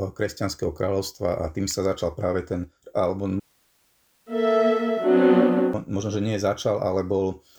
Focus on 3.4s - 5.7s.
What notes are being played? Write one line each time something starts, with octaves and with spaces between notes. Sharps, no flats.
A#3 A4 E5
F#3 B3 C4 D4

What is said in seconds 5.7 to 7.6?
možno, že nie začal, ale bol